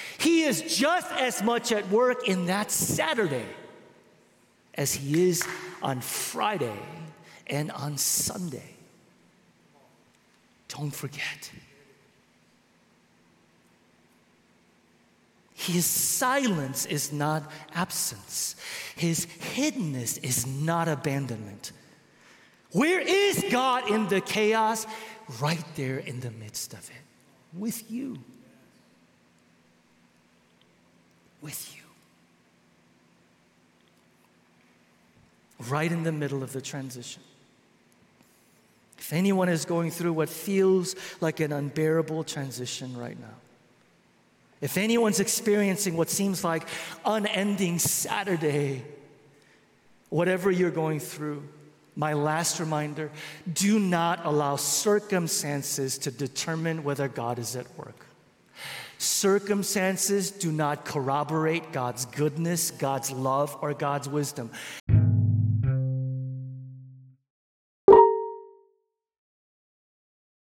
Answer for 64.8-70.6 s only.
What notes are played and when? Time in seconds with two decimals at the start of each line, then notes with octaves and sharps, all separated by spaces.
64.89 G#2 B2 D#3 E3
65.63 C3
67.88 G4 A4 A#5